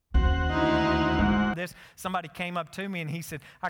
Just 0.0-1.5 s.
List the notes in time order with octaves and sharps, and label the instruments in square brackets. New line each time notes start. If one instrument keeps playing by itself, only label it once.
[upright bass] D#2 C#4 [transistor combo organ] F#4 C5 F#5
[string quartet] D2 D#4 E4
[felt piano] G#2 [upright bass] E4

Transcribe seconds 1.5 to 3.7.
this, somebody came up to me and he said, I